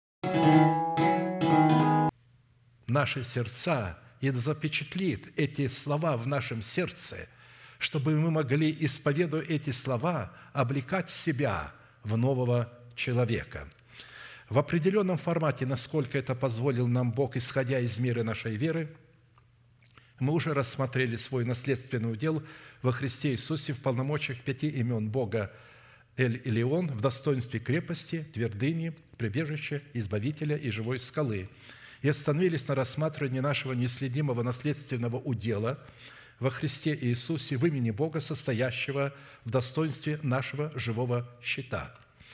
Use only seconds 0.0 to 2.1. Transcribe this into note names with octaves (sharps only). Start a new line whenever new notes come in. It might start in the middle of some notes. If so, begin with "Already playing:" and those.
F#3
E3
D#3
E3
E3 F#3
E3
D#3
B3
G#3